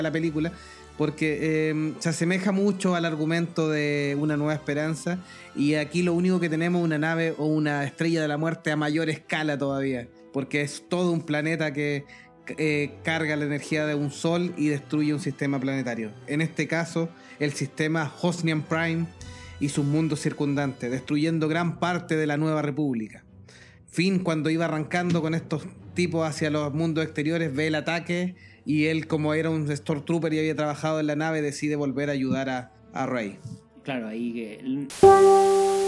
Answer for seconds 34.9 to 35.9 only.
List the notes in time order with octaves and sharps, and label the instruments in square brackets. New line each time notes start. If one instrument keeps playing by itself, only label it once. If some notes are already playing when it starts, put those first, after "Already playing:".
[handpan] G4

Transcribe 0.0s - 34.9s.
la película, porque em, se asemeja mucho al argumento de Una Nueva Esperanza y aquí lo único que tenemos es una nave o una estrella de la muerte a mayor escala todavía, porque es todo un planeta que eh, carga la energía de un sol y destruye un sistema planetario. En este caso, el sistema Hosnian Prime y sus mundos circundantes, destruyendo gran parte de la Nueva República. Finn, cuando iba arrancando con estos tipos hacia los mundos exteriores, ve el ataque y él, como era un Stormtrooper y había trabajado en la nave, decide volver a ayudar a, a Rey. Claro, ahí